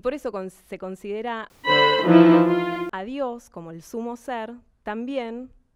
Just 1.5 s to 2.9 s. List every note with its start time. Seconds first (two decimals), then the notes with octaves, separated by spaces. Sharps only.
1.68 D3 C5 B5
2.05 E3 F3 D#4 E4
2.46 F4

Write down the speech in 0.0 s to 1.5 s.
por eso se considera